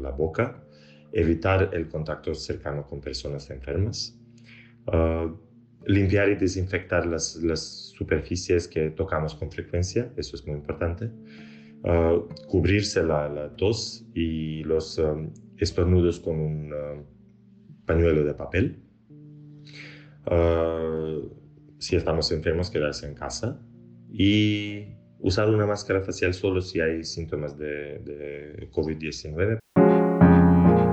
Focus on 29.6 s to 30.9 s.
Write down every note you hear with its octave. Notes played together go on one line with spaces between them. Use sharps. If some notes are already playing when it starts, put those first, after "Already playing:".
F3 G#3 C#4 F#4
F2 C#3 G#3
A#2 F3 G#3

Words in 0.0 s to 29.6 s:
la boca. Evitar el contacto cercano con personas enfermas. Ah, limpiar y desinfectar las, las, superficies que tocamos con frecuencia, eso es muy importante. Ah, cubrirse la, la, tos y los um, estornudos con un um, pañuelo de papel. Uh, si estamos enfermos, quedarse en casa. Y usar una máscara facial solo si hay síntomas de, de COVID-19